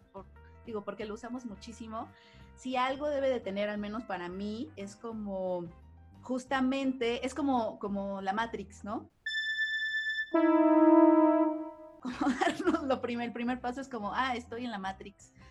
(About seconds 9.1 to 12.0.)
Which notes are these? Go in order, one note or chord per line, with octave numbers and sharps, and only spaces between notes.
A6
D#4 E4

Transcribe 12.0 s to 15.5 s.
Como darnos lo primer, el primer paso es como, ah, estoy en la Matrix.